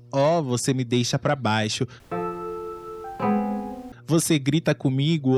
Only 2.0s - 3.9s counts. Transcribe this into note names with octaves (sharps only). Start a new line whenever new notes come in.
F3 A4 E6
G5
G#3 B3 C4 C5 G#5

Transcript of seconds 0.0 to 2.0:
Ó, você me deixa pra baixo.